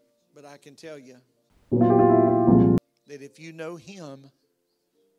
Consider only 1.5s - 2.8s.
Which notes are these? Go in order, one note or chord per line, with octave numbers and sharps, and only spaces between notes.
A#2 F#3 B3
F4
G4
F4
E4
F4
C2 A#2 F3 G#3